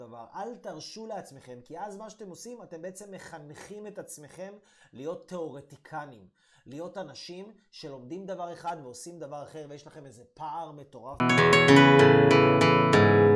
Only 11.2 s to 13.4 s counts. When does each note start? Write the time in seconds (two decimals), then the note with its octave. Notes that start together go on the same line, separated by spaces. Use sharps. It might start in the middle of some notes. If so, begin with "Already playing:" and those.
Already playing: B2 E3
11.29 C#5
11.38 E2
11.53 C#5
11.68 C#3
11.76 B4
11.99 A2
12.31 E3
12.61 E3
12.93 G#2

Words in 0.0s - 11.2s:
דבר. אל תרשו לעצמכם, כי אז מה שאתם עושים, אתם בעצם מחנכים את עצמכם להיות תיאורטיקנים. להיות אנשים שלומדים דבר אחד ועושים דבר אחר, ויש לכם איזה פער מטורף